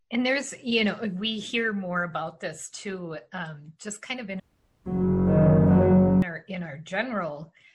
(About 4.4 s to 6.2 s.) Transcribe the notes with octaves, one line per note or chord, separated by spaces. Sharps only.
F#1 F#2 C#3 F#3
D#3
F#3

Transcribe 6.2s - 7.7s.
our in our general